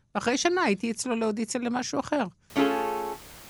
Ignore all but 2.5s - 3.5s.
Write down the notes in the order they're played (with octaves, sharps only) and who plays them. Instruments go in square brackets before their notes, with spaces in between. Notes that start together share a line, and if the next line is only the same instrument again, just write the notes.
[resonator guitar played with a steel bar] A3 C#4 F4 G#4 A4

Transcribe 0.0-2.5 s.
ואחרי שנה הייתי אצלו לאודיציה למשהו אחר.